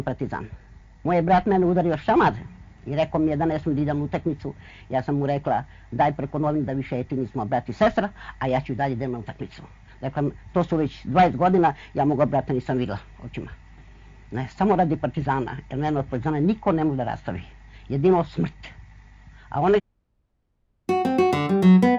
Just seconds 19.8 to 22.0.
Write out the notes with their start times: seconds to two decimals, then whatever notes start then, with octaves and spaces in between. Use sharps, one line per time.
20.89 F#4
21.05 C4
21.18 F#4
21.33 D3
21.49 G3
21.62 F#3
21.82 B3